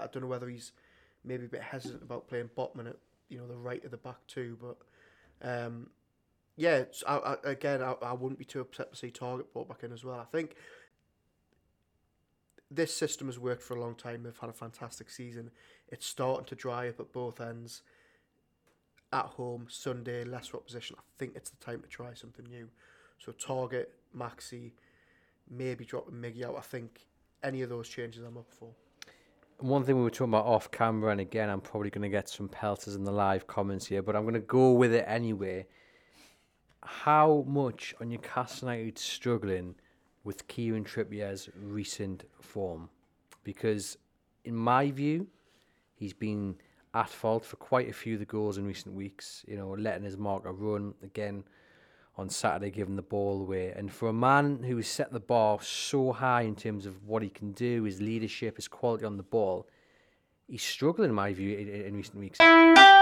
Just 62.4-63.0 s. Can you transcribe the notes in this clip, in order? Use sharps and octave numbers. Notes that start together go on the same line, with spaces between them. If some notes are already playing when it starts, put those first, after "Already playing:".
Already playing: E4
G4